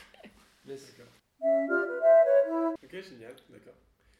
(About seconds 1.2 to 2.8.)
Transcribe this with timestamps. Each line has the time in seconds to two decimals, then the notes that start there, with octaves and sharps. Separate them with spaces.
1.41 C#4 E5
1.69 F4 G4 D5 F6
1.87 B4
2.02 C5 E5
2.25 B4 C#5
2.44 E4